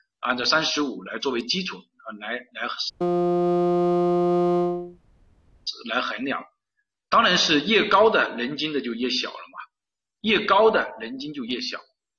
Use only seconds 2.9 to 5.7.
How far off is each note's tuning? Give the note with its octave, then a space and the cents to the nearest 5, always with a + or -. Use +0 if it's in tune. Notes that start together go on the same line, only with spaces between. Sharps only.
F3 +10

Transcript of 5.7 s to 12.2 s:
来衡量。当然是越高的人均的就越小了嘛，越高的人均就越小。